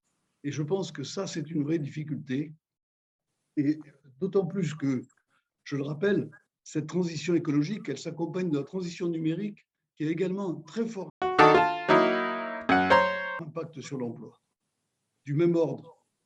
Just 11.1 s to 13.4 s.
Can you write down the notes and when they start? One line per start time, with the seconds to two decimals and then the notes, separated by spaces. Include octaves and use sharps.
11.22 F#4
11.39 D#3 D4 D#4 F#4 A4 A5
11.54 F4 A5
11.89 F#3 A#3 D#4 E4
12.69 F#2 F#5
12.90 C5 C#5 A#5 C6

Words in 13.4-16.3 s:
impact sur l'emploi, du même ordre